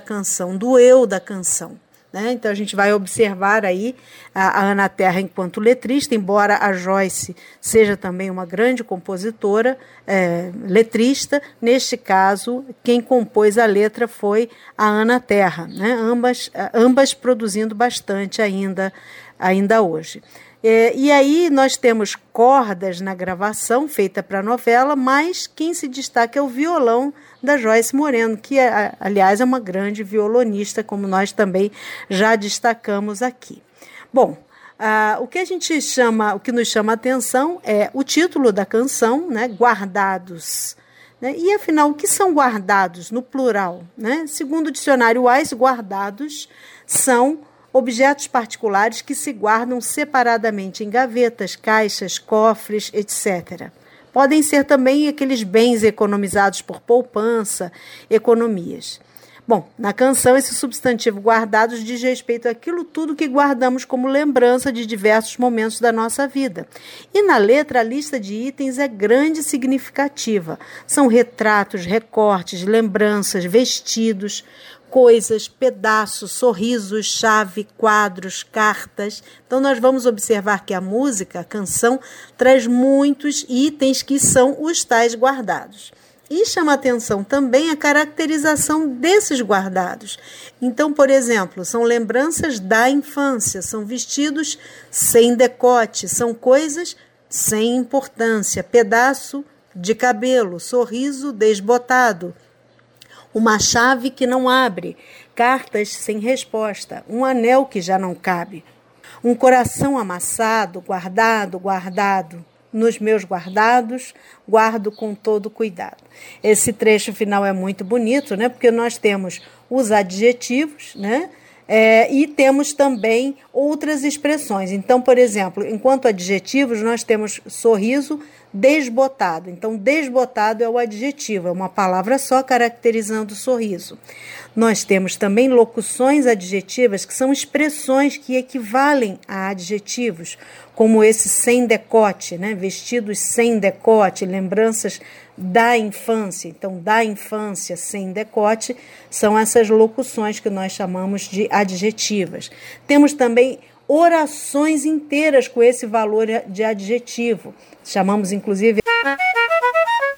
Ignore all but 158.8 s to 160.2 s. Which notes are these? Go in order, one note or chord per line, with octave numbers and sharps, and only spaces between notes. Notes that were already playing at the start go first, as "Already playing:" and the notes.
A#4
C#4
F#5
A#4
E5
B4
E5
A#5
C#5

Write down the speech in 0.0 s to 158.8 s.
canção, do eu da canção. Né? Então a gente vai observar aí a, a, Ana Terra enquanto letrista, embora a Joyce seja também uma grande compositora, é, letrista. Neste caso, quem compôs a letra foi a Ana Terra, né? ambas, ambas produzindo bastante ainda, ainda hoje. É, e aí nós temos cordas na gravação feita para a novela, mas quem se destaca é o violão da Joyce Moreno, que é, aliás é uma grande violonista, como nós também já destacamos aqui. Bom, o que a gente chama, o que nos chama a atenção é o título da canção, né, Guardados. Né? E afinal, o que são guardados no plural? Né? Segundo o dicionário Wise, guardados são objetos particulares que se guardam separadamente em gavetas, caixas, cofres, etc. Podem ser também aqueles bens economizados por poupança, economias. Bom, na canção, esse substantivo guardados diz respeito àquilo tudo que guardamos como lembrança de diversos momentos da nossa vida. E na letra, a lista de itens é grande e significativa. São retratos, recortes, lembranças, vestidos, coisas, pedaços, sorrisos, chave, quadros, cartas. Então, nós vamos observar que a música, a canção, traz muitos itens que são os tais guardados. E chama atenção também a caracterização desses guardados. Então, por exemplo, são lembranças da infância, são vestidos sem decote, são coisas sem importância, pedaço de cabelo, sorriso desbotado, uma chave que não abre, cartas sem resposta, um anel que já não cabe, um coração amassado, guardado, guardado. Nos meus guardados, guardo com todo cuidado. Esse trecho final é muito bonito, né? Porque nós temos os adjetivos, né? É, e temos também outras expressões. Então, por exemplo, enquanto adjetivos, nós temos sorriso desbotado. Então, desbotado é o adjetivo, é uma palavra só caracterizando o sorriso. Nós temos também locuções adjetivas, que são expressões que equivalem a adjetivos, como esse sem decote, né? vestidos sem decote, lembranças da infância. Então, da infância sem decote são essas locuções que nós chamamos de adjetivas. Temos também orações inteiras com esse valor de adjetivo. Chamamos, inclusive,